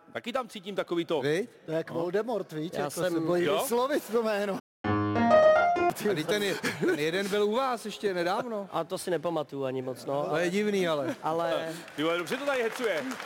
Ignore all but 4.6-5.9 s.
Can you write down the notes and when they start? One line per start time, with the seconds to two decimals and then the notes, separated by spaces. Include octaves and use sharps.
4.84 G#2
5.15 A#3
5.31 D#5
5.43 D#5
5.56 F5
5.76 F4